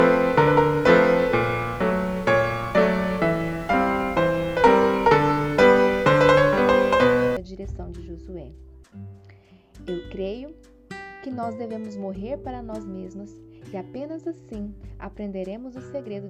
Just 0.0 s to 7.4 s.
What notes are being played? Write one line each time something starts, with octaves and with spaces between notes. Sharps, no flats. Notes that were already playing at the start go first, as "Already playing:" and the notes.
Already playing: F3 A3 C4 B4
D3 A#4
B4
A#4
F3 A3 C4 B4
A#2
F#3 A3
A#2 C#5
F#3 A3 D5
E3 E5
G3 C4 F5
E3 C5
B4
G3 C4 A#4
A#4
D3 A4
G3 B3 B4
D3 C5
B4
C5
C#5
G3 B3
C5
C5
B2 B4